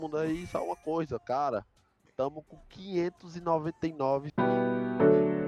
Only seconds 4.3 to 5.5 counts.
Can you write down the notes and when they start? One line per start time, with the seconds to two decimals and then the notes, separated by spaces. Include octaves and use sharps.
4.38 B2 G3 B3 E4 G4
5.00 D3 F#3 A3 D4 A4